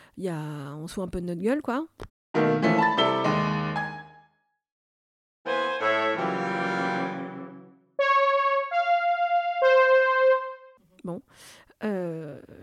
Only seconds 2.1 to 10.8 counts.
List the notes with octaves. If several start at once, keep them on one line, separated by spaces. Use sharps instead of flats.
B2 D#3 A3 A#3
E3 F3 A3 C#4
A5 B5 A6
C3 G3 E4 A4 E5 G7
D#2 G#3
G#5 G#6
E3 A#3 B3 C5 G#5
A2 C#5 E5
C#3 E3 F#3 G3 A#3 F4
C#5
F5
C5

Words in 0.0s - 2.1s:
y a, on se fout un peu de notre gueule, quoi.